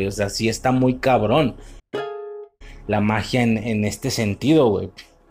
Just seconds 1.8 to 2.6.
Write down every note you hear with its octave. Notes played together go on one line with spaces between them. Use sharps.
G#4 A4 F5 G#5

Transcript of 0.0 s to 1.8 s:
O sea, sí está muy cabrón